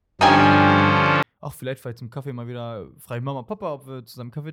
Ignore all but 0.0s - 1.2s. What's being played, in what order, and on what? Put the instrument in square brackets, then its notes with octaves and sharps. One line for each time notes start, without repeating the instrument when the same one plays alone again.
[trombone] G2 [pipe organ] D3 F3 C#4 [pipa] D#4 G5 G#5